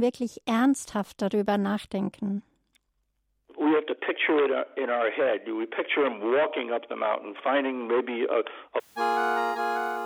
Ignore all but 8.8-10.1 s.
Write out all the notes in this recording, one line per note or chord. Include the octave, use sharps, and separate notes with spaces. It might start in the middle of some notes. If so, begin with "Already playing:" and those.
A#3 F4 G#4 G#5
F#5
A#5
A#3 F4 G#4 G#5
F#5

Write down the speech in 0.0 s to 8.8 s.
wirklich ernsthaft darüber nachdenken. We have to picture it uh, in our head. We picture him walking up the mountain, finding maybe a, a